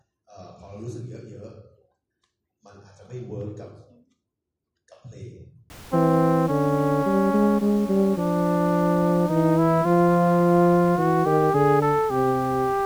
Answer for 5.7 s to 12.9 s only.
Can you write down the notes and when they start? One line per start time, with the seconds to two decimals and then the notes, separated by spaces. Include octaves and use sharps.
5.93 E3 C4
6.48 D3 C#4
7.06 G3
7.34 G#3
7.61 G#3 C#4
7.89 G3
8.17 F3 D4
9.29 E3 D#4
9.58 E4
9.85 F3 F4
10.98 E3 F#4
11.26 D#3 G4
11.54 D3 G#4
11.82 A4
12.10 C3 G4